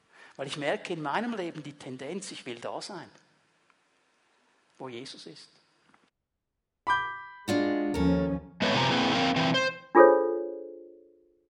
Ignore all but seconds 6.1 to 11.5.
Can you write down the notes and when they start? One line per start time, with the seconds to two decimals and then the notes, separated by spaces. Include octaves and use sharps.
6.87 B5 D6 G6
7.48 G#3 D4 F4 F#4
7.94 D#2 F3 C#4 A4 A#4
8.62 G#3 A3 B3 B4 C#5
8.75 C3 F3 G4 B4 G#5 A#5
8.91 A#3 C4 E4 G#4 B4
9.13 C4 A#4 F5
9.36 E3 C4
9.54 C5
9.95 D4 F4 G#4 A4 C5 C#5